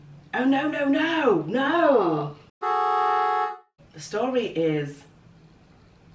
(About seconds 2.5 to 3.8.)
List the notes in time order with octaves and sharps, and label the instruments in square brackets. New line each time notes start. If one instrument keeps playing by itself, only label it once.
[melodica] F#4 G#4 A4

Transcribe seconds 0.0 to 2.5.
oh no no no no.